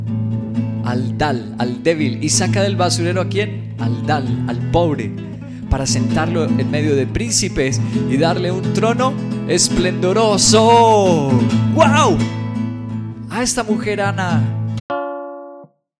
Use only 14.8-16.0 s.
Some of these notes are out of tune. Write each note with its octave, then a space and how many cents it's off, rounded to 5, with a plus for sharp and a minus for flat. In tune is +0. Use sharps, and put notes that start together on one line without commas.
C#4 +45 F4 +5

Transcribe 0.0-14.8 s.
al dal, al débil, y saca del basurero a quién? Al dal, al pobre, para sentarlo en medio de príncipes y darle un trono esplendoroso. ¡Wow! A esta mujer Ana,